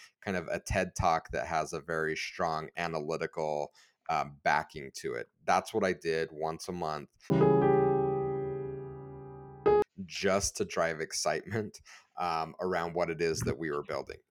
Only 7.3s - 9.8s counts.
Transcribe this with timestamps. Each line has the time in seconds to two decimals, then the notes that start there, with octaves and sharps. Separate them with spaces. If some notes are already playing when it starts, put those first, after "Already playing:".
Already playing: C#3 E3 G3
7.41 G#4
7.61 G4
9.66 G#4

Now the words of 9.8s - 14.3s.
just to drive excitement um, around what it is that we were building.